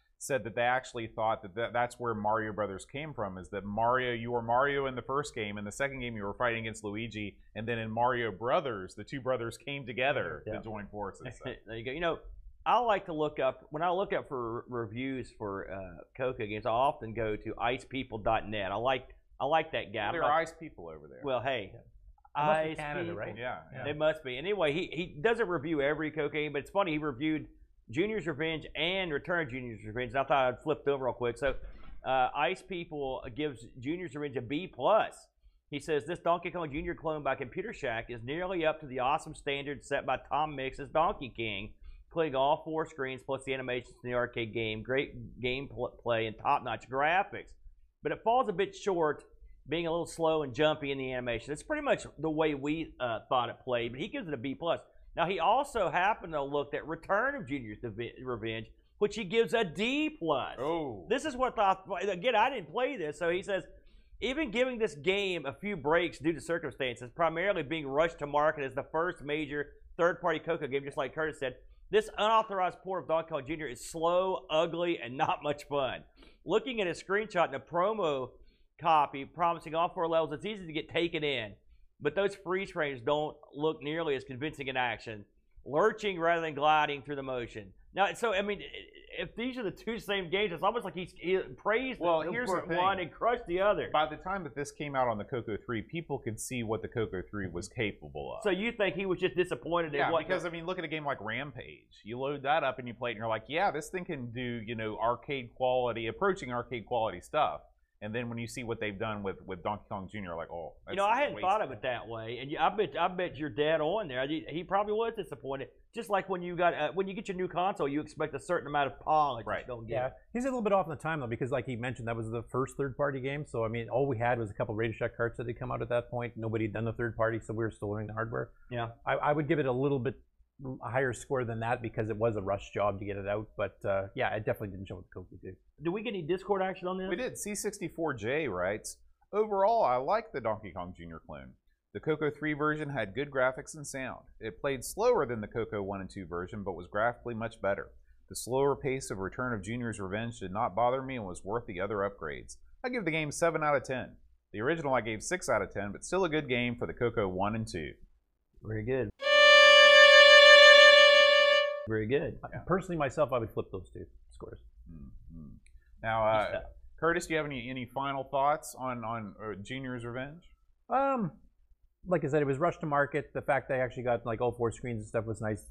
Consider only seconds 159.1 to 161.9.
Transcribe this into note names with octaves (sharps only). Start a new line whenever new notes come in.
C#5 D5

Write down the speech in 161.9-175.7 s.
Very good. Yeah. Personally, myself, I would flip those two scores. Mhm. Now, uh, Curtis, do you have any, any final thoughts on, on uh, Junior's Revenge? Um, like I said, it was rushed to market. The fact they actually got like all four screens and stuff was nice.